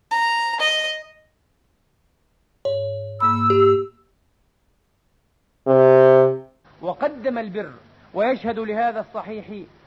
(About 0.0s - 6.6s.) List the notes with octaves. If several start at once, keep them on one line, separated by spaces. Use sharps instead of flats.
A#5
D#5
G#2 C#5
G#2 A#3 B5 E6
G4
C3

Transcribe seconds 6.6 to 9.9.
وقدم البر. ويشهد لهذا الصحيح